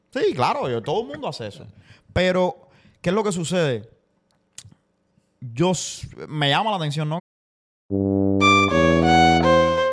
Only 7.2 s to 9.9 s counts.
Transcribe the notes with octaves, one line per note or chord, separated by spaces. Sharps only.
G2
D6
E2 C#5
F#5
C5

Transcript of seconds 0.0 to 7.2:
sí, claro, yo- todo el mundo hace eso. Pero, ¿qué es lo que sucede? Yo me llama la atención, ¿no?